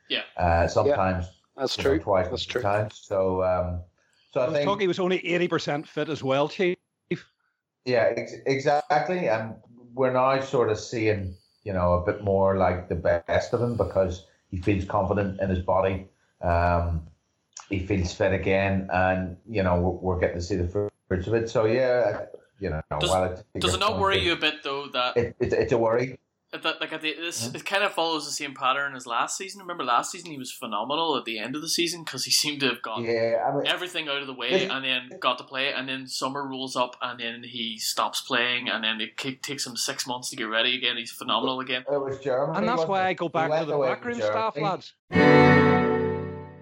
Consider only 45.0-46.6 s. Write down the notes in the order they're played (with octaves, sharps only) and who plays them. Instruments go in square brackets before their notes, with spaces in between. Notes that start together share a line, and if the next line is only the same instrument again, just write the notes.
[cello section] F#2 D3 F#3 B3 F#4 [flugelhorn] A4